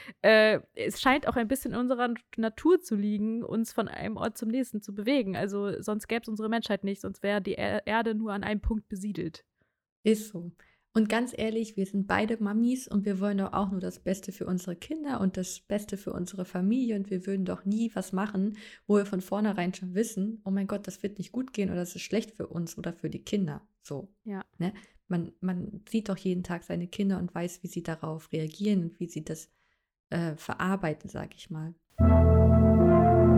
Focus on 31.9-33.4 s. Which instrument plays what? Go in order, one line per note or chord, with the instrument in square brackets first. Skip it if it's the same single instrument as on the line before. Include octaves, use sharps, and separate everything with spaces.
[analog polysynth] E2 B2 A3 E5
F4